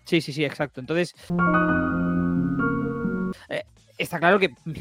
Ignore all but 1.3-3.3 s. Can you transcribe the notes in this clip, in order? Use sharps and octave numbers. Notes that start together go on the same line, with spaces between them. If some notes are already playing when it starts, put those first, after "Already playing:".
Already playing: F3
C#6 F6
D#4
D#6 F#6
F2 D#6 F#6
F3
F2
C#3
A#3 C#6 F6
A#3
F#3